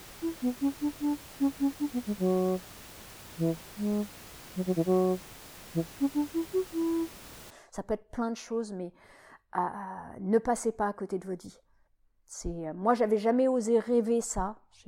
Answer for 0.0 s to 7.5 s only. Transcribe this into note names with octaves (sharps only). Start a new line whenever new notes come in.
E4
B3
C#4
D4
D4
C#4
C#4
D4
B3
G#3
F#3
E3
G#3
F#3
F#3
E3
F#3
E3
C#4
D4
E4
F#4
E4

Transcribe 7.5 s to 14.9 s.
ça peut être plein de choses, mais ne passez pas à côté de votre vie. C'est, moi, j'avais jamais osé rêver ça.